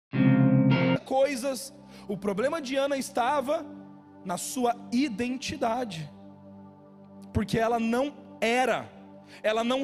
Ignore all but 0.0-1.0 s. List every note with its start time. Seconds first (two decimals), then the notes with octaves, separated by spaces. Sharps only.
0.13 C#2 C3 F3
0.71 C3 F3 A#4